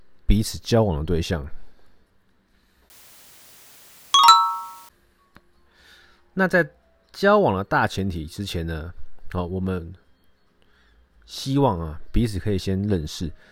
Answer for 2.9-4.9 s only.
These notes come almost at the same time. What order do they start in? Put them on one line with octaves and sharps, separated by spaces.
C#6 D#6 A#5 E6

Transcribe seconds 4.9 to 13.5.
那在交往的大前提之前呢，好，我们希望啊，彼此可以先认识。